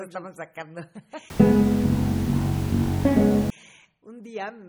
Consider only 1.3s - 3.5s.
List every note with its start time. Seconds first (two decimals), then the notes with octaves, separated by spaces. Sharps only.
1.39 F#1 G#3 B3
1.83 F#1
2.28 F#1
2.72 F#1
3.05 C#4
3.16 F#1 G#3 B3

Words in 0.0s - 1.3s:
estamos sacando.